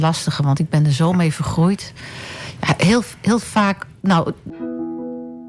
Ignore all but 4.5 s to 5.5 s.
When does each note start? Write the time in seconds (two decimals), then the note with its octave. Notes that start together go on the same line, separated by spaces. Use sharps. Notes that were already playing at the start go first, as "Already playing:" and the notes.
Already playing: E3
4.59 B3 E4 B4
4.79 E3
4.98 B3 E4 B4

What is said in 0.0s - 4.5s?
lastige, want ik ben er zo mee vergroeid. Ja, heel, heel vaak nou,